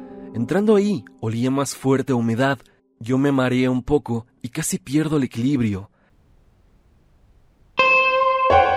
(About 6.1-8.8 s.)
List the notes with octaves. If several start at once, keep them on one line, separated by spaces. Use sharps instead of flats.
C5
C#5 F#5 G5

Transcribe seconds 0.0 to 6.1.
Entrando ahí, olía más fuerte humedad. Yo me mareé un poco y casi pierdo el equilibrio.